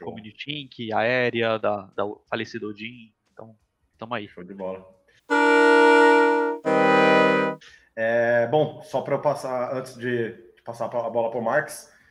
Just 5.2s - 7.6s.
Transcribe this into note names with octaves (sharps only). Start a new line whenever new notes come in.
D4 E4 A#4
D#3 G3 C4 B4 D#5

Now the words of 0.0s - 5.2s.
em Community Inc., Aérea, da, da falecida Odin, então, estamos aí. Show de bola.